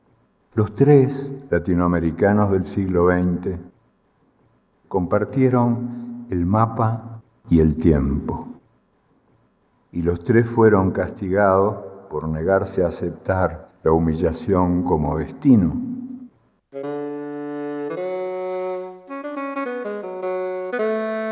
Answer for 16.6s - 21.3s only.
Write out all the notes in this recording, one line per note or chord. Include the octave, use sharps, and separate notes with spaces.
C#3
D3
E3
F#3
C#4
D4
C#4
C#4
B3
G#3
F#3
F#3
B3
A3